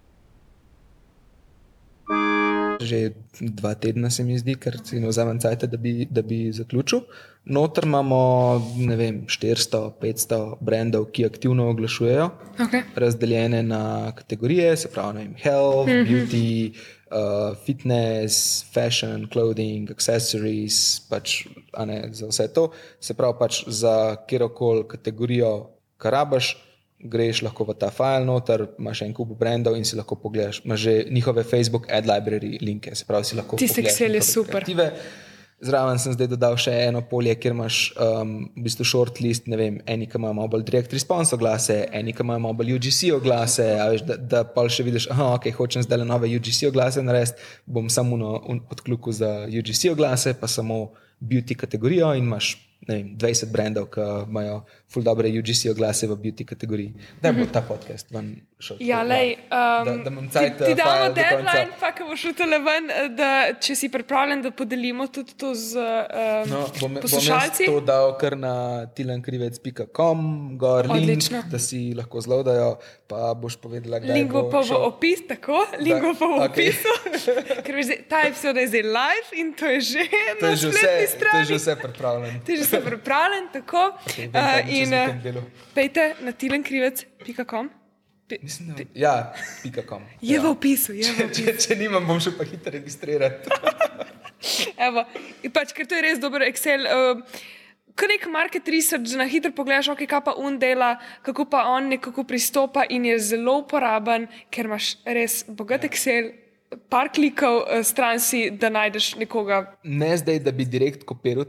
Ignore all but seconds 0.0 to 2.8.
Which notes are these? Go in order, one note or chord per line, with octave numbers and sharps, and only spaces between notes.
G#3 D#4 G#4 D6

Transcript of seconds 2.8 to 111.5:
že dva tedna se mi zdi, ker si ne vzamem cajt, da, bi- da bi zaključil. Noter imamo, vem, 400, 500 brandov, ki aktivno oglašujejo, Okay. razdeljene na kategorije, se pravi, vem, health, mm -hmm. beauty, uh, fitness, fashion, clothing, accessories, pač, ne, za vse to. Se pravi, pač za kjerkoli kategorijo, kar rabaš, greš lahko v ta file noter, imaš en kup brendov in si lahko pogledaš, imaš že njihove Facebook ad library linke, se pravi, si lahko Tisti pogledaš Excel je njihove super. kreative. Zraven sem zdaj dodal še eno polje, kjer imaš um, v bistvu shortlist, ne vem, eni, ki imajo mobile direct response oglase, eni, ki imajo mobile UGC oglase, veš, da, da pa še vidiš, da okay, hočem zdaj le nove UGC oglase narediti, bom samo no, odkljuku za UGC oglase, pa samo beauty kategorijo in imaš vem, 20 brendov, ki imajo full dobre UGC oglase v beauty kategoriji. Da bo ta podcast ven šel. Ja, tako, lej, um, da, da imam cajt, ti, ti eh, damo deadline, pa ko boš šutele ven, eh, da če si pripravljen, da podelimo tudi to z um, No, bom, bom poslušalci. to dal kar na tilankrivec.com, gor link, Odlično. da si lahko zlodajo, pa boš povedala, kdaj Link bo pa v šel. opis, tako, link bo pa v okej. opisu. Ker veš, ta epizoda je zdaj live in to je že To na je že vse, spletni to je strani. že vse pripravljeno. Si pripravljen, tako. Kaj bom čez in eh, vikend delal. pejte na tilenkrivec.com. Mislim, da, ja, pika kom. Je ja. v opisu, je v opisu. Če, če nimam, bom šel pa hitro registrirati. Evo, pač, ker to je res dober Excel. Uh, Ko nek market research na hitro pogledaš, okay, kaj pa on dela, kako pa on nekako pristopa in je zelo uporaben, ker imaš res bogat Excel, par klikov uh, stran si, da najdeš nekoga. Ne zdaj, da bi direkt kopiral